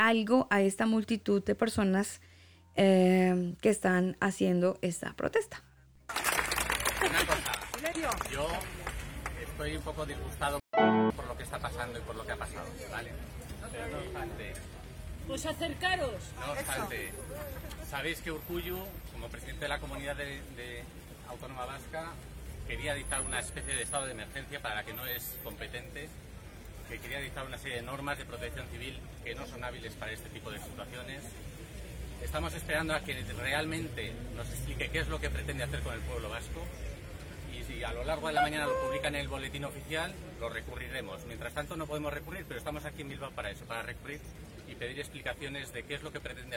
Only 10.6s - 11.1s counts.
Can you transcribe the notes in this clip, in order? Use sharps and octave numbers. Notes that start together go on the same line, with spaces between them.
E5
A2 F#3 A3 F#5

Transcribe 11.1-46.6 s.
por lo que está pasando y por lo que ha pasado, ¿vale? Pero no obstante, Pues acercaros. no obstante, sabéis que Urcuyu, como presidente de la comunidad de, de autónoma vasca, quería dictar una especie de estado de emergencia para la que no es competente, que quería dictar una serie de normas de protección civil que no son hábiles para este tipo de situaciones. Estamos esperando a que realmente nos explique qué es lo que pretende hacer con el pueblo vasco y si a lo largo de la mañana lo publica en el boletín oficial, lo recurriremos. Mientras tanto no podemos recurrir, pero estamos aquí en Bilbao para eso, para recurrir y pedir explicaciones de qué es lo que pretende